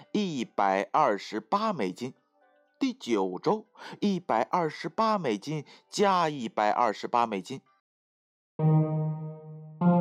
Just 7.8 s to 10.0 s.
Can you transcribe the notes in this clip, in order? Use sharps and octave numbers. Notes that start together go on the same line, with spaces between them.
D#3
F3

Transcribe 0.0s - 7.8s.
一百二十八美金。第九周，一百二十八美金加一百二十八美金